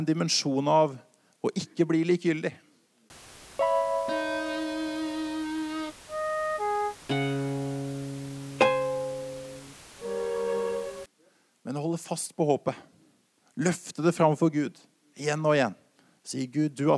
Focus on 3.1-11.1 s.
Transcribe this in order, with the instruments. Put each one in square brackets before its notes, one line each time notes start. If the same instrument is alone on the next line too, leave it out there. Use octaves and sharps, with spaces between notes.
[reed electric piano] C#5 E5 B5
[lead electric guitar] D#4
[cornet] D#5
G#4
[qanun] C#3 F#5
[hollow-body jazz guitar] C5 G#5
[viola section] G3 C#5 [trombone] A#4